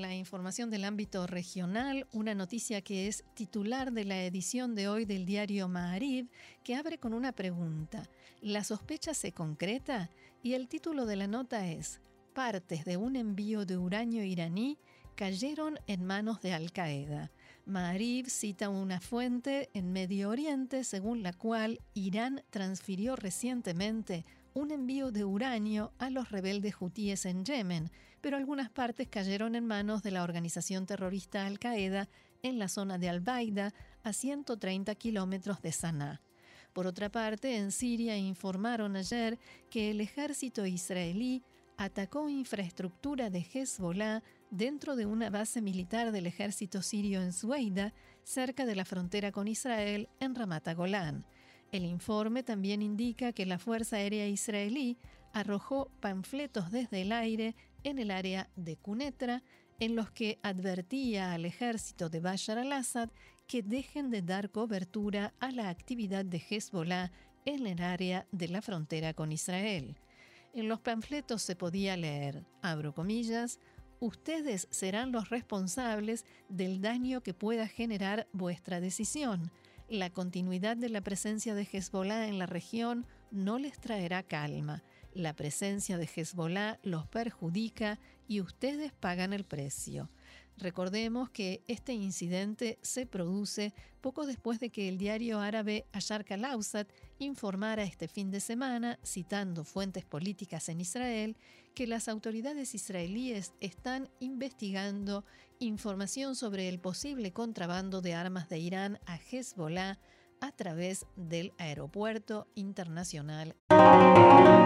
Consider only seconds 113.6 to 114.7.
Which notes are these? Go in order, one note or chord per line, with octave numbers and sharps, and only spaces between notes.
F#3 D#4
C4
C#4
F#3
C4
A#2 A#3
C#4
F#3
D#4